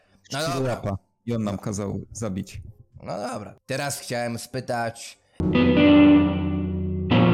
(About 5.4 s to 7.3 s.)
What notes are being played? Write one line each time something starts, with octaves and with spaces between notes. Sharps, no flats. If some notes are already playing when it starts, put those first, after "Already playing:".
Already playing: F2 D#3 F#3
B3
D4
A#2 F3 B3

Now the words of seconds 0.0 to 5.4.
No dobra. I on nam kazał zabić. No dobra. Teraz chciałem spytać,